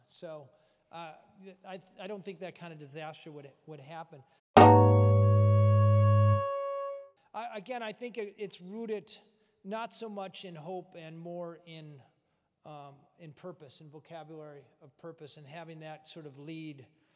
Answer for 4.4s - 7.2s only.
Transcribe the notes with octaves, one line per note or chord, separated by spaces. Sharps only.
G#2 A#3 D#4 F#4 G4 B4 C#5 A5